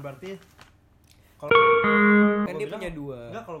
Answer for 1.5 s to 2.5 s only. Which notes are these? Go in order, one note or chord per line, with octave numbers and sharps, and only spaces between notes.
A#4 C#6
G#3